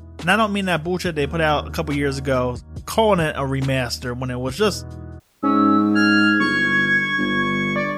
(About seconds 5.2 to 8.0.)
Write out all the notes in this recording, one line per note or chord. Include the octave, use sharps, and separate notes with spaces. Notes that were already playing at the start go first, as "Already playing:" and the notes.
G#2 C#4 E6
F6 G#6
G1 C#6
G1
D5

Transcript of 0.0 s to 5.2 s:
And I don't mean that bullshit they put out a couple years ago, calling it a remaster when it was just